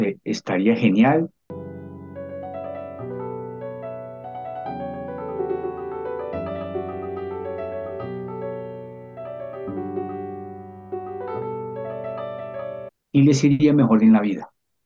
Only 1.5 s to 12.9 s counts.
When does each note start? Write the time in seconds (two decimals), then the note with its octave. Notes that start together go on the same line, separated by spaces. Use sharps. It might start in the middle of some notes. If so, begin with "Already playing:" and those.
Already playing: F#2 C#3 E3 G3 B4
2.16 C#5
2.29 C#5
2.43 F#5
2.54 E5
2.64 D5
2.75 E5
2.98 B2 F#3 G4
3.10 B4
3.19 A4
3.61 C#5
3.82 E5
4.24 F#5
4.35 F#5
4.45 E5
4.55 F#5
4.65 E2 C#3 F#3 G5
4.80 C#5
4.94 C#5
5.08 B4
5.18 A4
5.28 G4
5.39 F#4
5.49 F#4
5.63 F#4
5.77 G4
5.91 A4
6.05 B4
6.19 D5
6.33 F#2 E3 G3 E5
6.46 D5
6.55 E5
6.61 D5
6.75 F#4
6.88 G4
7.02 G4
7.17 G4
7.31 A4
7.45 C#5
7.58 E5
7.72 C#5
7.86 G4
8.00 B2 F#3 G4
8.28 A4
8.42 C#5
9.17 E5
9.25 D5
9.40 C#5
9.53 G4
9.67 G2 D3 F#3 G4
9.77 F#4
9.96 F#4
10.09 G4
10.92 F#4
11.06 G4
11.20 B4
11.28 A4
11.34 B2 G3 G4
11.42 A4
11.76 C#5
11.85 E5
11.90 D5
12.04 E5
12.18 D5
12.39 E5
12.54 C#5
12.59 D5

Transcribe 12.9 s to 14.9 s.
y les iría mejor en la vida.